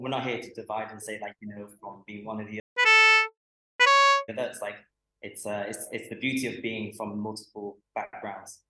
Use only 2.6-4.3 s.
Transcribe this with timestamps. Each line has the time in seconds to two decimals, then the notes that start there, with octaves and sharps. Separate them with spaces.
2.78 B4
2.85 A4
3.80 B4
3.86 C#5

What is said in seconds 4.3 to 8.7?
other. It's like it's uh it's it's the beauty of being from multiple backgrounds.